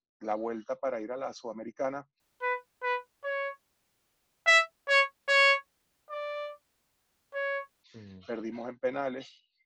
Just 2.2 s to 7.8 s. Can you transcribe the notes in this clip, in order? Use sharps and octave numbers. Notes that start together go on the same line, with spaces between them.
B4
B4
C#5
E5
C#5
C#5
D5
C#5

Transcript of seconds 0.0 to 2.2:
la, vuelta para ir a la Sudamericana.